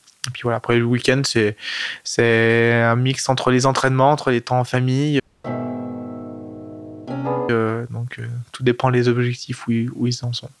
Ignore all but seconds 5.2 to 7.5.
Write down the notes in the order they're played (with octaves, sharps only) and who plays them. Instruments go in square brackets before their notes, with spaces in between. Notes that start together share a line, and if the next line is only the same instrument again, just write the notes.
[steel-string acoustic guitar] G#2 B2 D#3 [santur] E5
[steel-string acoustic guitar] C3 C#4
[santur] B3 D4 G#4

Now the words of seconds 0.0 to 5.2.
et puis voilà, après le week-end, c'est, c'est un mix entre les entraînements, entre les temps en famille.